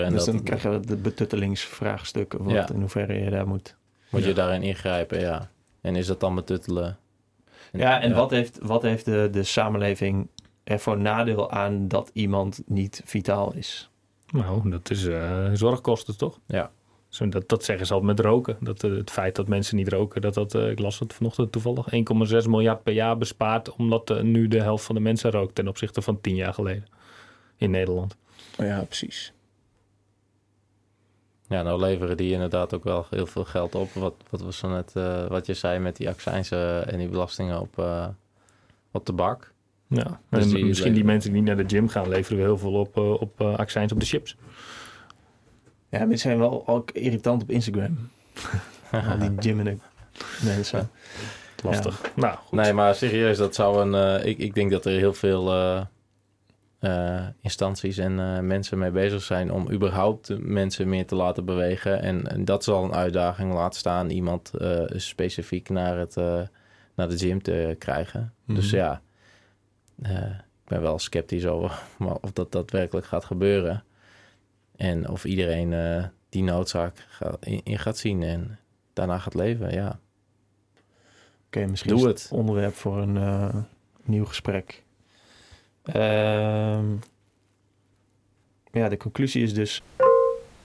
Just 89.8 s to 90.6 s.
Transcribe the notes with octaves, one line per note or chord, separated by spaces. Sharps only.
A#4 C5 C6